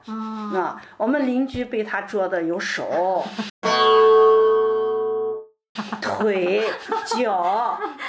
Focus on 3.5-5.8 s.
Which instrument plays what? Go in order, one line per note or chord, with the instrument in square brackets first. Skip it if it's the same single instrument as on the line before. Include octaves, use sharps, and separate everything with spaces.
[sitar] B2 A3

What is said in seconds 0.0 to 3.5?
嗯啊，我们邻居被他捉的有手、